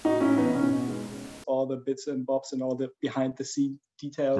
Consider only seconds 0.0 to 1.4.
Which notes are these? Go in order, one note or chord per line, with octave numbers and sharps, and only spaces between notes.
A2 D#4 F#4
A2 C#4 E4
E3 B3 D#4
B2 C#4
B2
G#3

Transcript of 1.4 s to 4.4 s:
all the bits and bobs and all the behind the scene details.